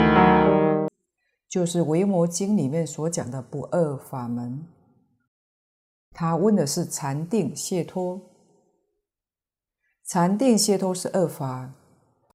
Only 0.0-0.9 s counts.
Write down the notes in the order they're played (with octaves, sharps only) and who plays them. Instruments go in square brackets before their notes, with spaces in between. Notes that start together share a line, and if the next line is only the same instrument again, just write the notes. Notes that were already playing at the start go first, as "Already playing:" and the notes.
Already playing: [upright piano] D2 E3 [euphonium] D#3
[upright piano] F#3
G3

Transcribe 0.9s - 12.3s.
就是《维摩经》里面所讲的不二法门。”他问的是禅定解脱，禅定解脱是二法，